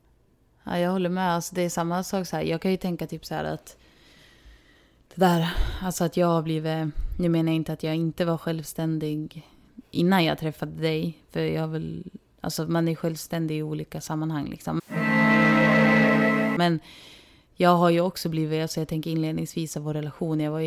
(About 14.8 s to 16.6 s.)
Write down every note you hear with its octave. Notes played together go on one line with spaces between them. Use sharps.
D#3 A3 C#4 C5 E5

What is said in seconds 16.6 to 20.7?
Men jag har ju också blivit, alltså jag tänker inledningsvis av vår relation, jag var ju